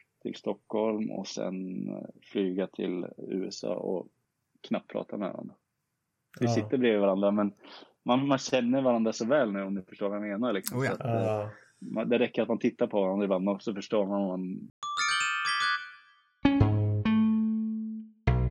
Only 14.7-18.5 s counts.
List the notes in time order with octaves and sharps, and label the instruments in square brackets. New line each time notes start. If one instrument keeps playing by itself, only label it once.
[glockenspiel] D6
D#6 F6 A6 C#7 D7
G6 D7 F#7 G7
D#7 E7
D6 G#6 B6 G7
D6 F#6 G#6
[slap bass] C#4
G#2
A3
B1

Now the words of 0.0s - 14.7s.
till Stockholm och sen eh, flyga till USA och knappt prata med varandra. Vi Ja. sitter bredvid varandra men man, man känner varandra så väl nu om du förstår vad jag menar. Liksom. Oh ja. Så att, Ja. man, det räcker att man tittar på varandra ibland och så förstår man vad man